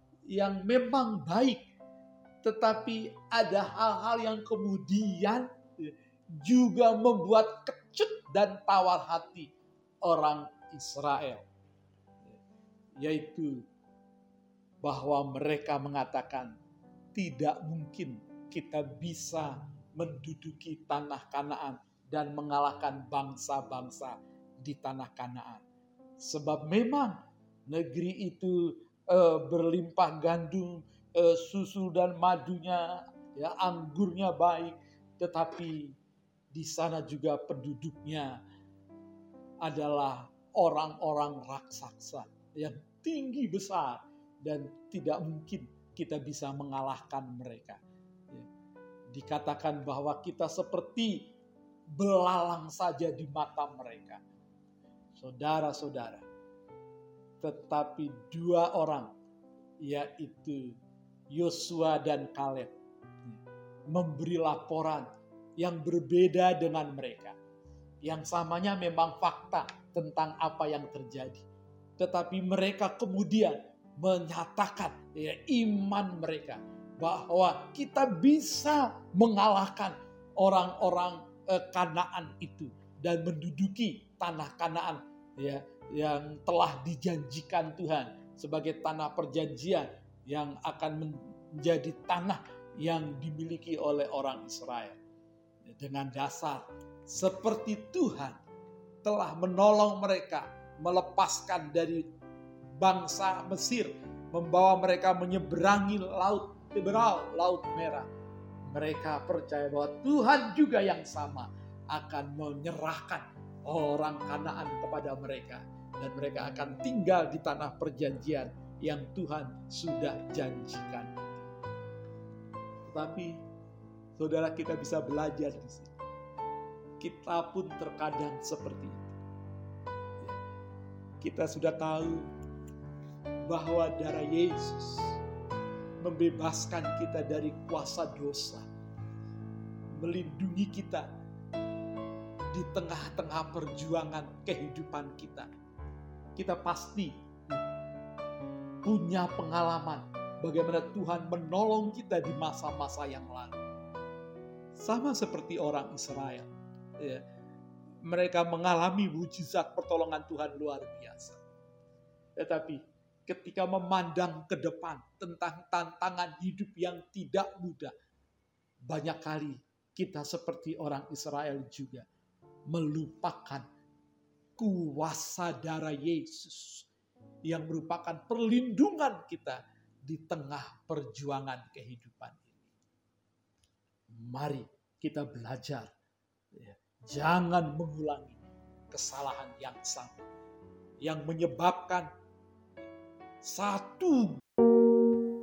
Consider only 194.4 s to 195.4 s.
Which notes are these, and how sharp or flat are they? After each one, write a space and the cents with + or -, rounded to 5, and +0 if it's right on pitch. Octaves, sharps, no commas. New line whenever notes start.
A#3 +0 F#4 +35 A#4 +0